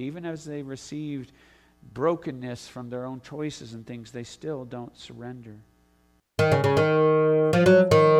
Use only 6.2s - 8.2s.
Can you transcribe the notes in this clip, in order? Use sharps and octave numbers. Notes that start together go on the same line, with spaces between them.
D#3
C#3
C#3
D#3
F3
F#3
D#3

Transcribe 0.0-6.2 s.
Even as they received brokenness from their own choices and things, they still don't surrender.